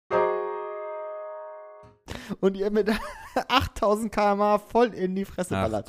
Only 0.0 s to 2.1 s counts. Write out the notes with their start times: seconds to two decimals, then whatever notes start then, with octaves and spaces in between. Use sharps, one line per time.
0.10 F#4 G#4 C5 D#5 A#5 D6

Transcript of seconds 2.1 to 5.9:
und ihr mit 8000 km voll in die Fresse Ach ballert.